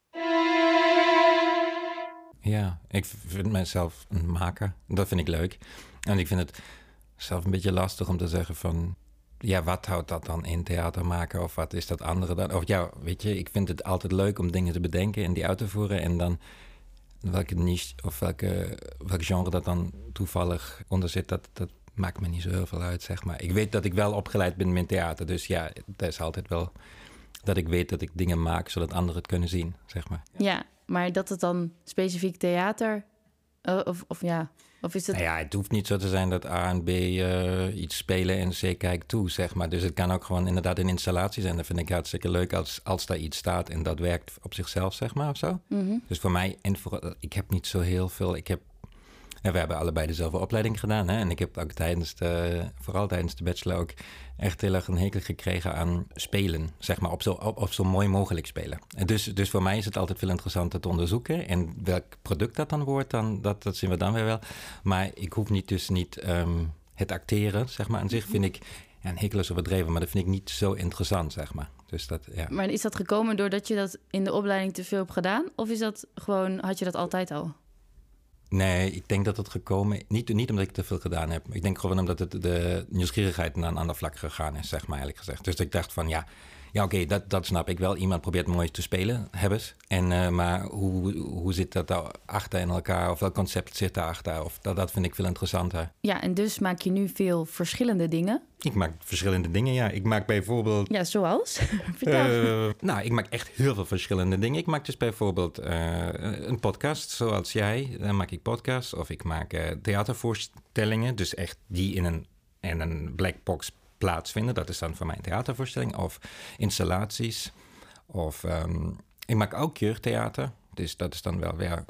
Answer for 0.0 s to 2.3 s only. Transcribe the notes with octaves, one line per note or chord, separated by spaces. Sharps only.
E4 F4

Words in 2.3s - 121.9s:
Ja, ik vind mezelf een maker. Dat vind ik leuk. En ik vind het zelf een beetje lastig om te zeggen van... Ja, wat houdt dat dan in theater maken? Of wat is dat andere dan? Of ja, weet je, ik vind het altijd leuk om dingen te bedenken en die uit te voeren. En dan welke niche of welke, welk genre dat dan toevallig onder zit, dat, dat maakt me niet zo heel veel uit, zeg maar. Ik weet dat ik wel opgeleid ben met theater. Dus ja, dat is altijd wel dat ik weet dat ik dingen maak zodat anderen het kunnen zien, zeg maar. Ja, maar dat het dan specifiek theater of, of ja, of is het... Nou ja, het hoeft niet zo te zijn dat A en B uh, iets spelen en C kijkt toe, zeg maar. Dus het kan ook gewoon inderdaad een installatie zijn. Dat vind ik hartstikke leuk als, als daar iets staat en dat werkt op zichzelf, zeg maar, of zo. Mm -hmm. Dus voor mij, en voor, ik heb niet zo heel veel... Ik heb we hebben allebei dezelfde opleiding gedaan. Hè? En ik heb ook tijdens de, vooral tijdens de bachelor ook echt heel erg een hekel gekregen aan spelen. Zeg maar, op zo, op, op zo mooi mogelijk spelen. En dus, dus voor mij is het altijd veel interessanter te onderzoeken. En welk product dat dan wordt, dan, dat, dat zien we dan weer wel. Maar ik hoef niet dus niet um, het acteren, zeg maar. Aan zich vind ik, ja, een hekel is overdreven, maar dat vind ik niet zo interessant, zeg maar. Dus dat, ja. Maar is dat gekomen doordat je dat in de opleiding te veel hebt gedaan? Of is dat gewoon, had je dat altijd al? Nee, ik denk dat het gekomen... Niet, niet omdat ik te veel gedaan heb. Ik denk gewoon omdat het de nieuwsgierigheid naar een ander vlak gegaan is, zeg maar eerlijk gezegd. Dus ik dacht van ja, ja oké, dat, dat snap ik wel. Iemand probeert mooi te spelen, hebben ze. En, uh, maar hoe, hoe zit dat achter in elkaar? Of welk concept zit daarachter? Of dat, dat vind ik veel interessanter. Ja, en dus maak je nu veel verschillende dingen? Ik maak verschillende dingen, ja. Ik maak bijvoorbeeld... Ja, zoals? uh, nou, ik maak echt heel veel verschillende dingen. Ik maak dus bijvoorbeeld uh, een podcast, zoals jij. Dan maak ik podcasts. Of ik maak theatervoorstellingen. Dus echt die in een, in een black box plaatsvinden. Dat is dan voor mij een theatervoorstelling. Of installaties. Of um, ik maak ook jeugdtheater. Dus dat is dan wel weer